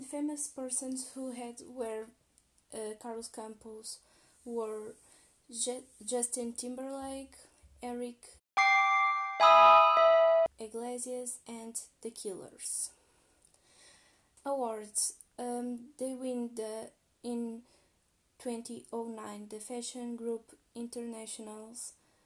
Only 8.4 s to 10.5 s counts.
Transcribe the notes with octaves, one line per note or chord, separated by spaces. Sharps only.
G5 D6 C7
E5 G#5 B5 D#6 E6
E5